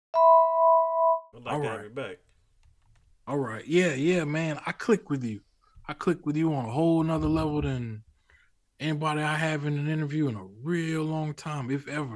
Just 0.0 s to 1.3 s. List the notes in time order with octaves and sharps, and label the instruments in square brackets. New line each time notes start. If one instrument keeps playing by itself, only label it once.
[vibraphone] E5 B5 C6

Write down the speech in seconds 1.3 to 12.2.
I'd like All to have you back. All right, yeah, yeah, man. I click with you. I click with you on a whole nother level than anybody I have in an interview in a real long time, if ever.